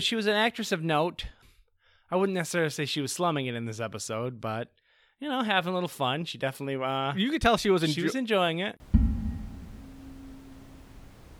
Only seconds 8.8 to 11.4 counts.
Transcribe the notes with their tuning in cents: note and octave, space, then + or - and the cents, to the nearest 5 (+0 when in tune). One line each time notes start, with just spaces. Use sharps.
C4 +45